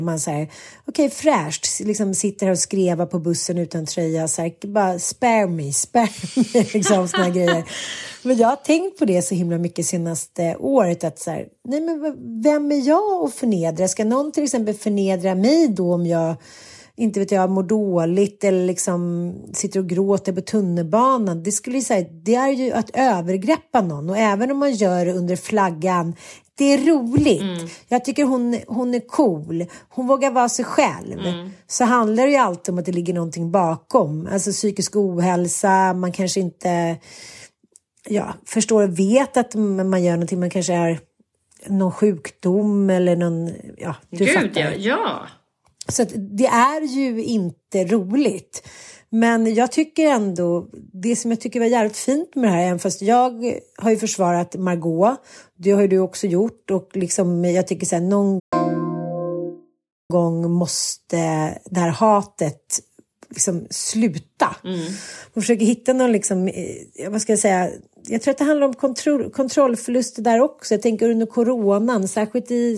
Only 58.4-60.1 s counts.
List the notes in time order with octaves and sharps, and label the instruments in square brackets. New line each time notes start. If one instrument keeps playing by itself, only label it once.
[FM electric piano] E3 B3 D#4 F4 C5